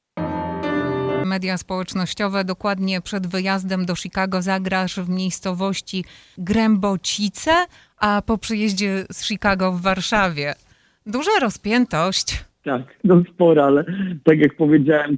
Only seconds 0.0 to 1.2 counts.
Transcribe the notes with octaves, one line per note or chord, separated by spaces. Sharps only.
F2 D#4
G3
D4
C3
C3 D4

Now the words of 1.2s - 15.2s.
media społecznościowe. Dokładnie przed wyjazdem do Chicago zagrasz w miejscowości Grębocice, a po przyjeździe z Chicago w Warszawie. Duża rozpiętość. Tak, no spora, ale tak jak powiedziałem,